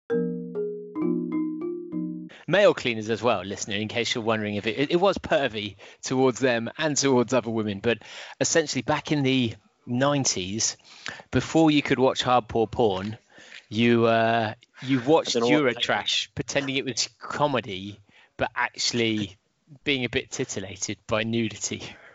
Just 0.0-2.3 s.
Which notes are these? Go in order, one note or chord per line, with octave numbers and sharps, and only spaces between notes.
F3 B3 D4 A#4
G#4
D#4
F3 B3 D4 F4
D#4
F4
F3 B3 D4 D#4